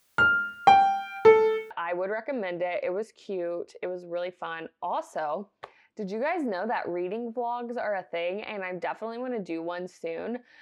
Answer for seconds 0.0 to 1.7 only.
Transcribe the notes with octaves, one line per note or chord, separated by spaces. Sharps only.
F6
G5
A4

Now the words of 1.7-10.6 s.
I would recommend it. It was cute. It was really fun. Also, did you guys know that reading vlogs are a thing? And I definitely want to do one soon.